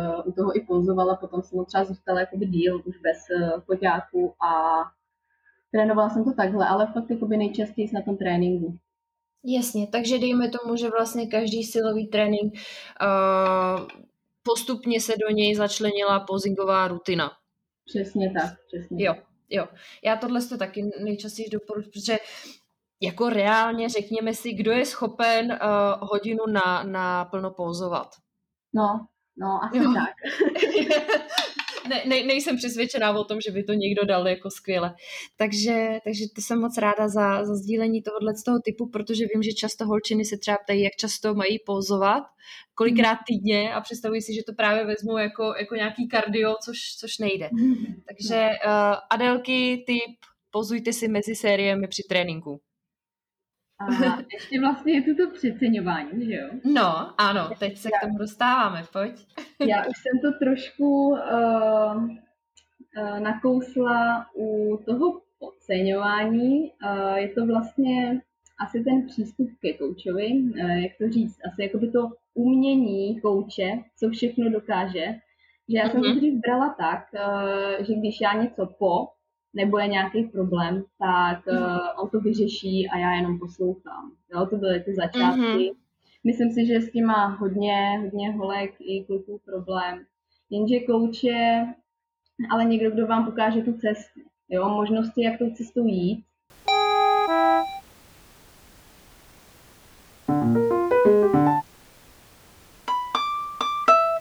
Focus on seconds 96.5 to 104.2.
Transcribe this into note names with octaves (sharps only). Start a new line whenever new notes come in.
G#4 G5
E4
D3
A#2
A#4
F4
B4
G#3
G4
D3
A5
B5
D6
D6
E5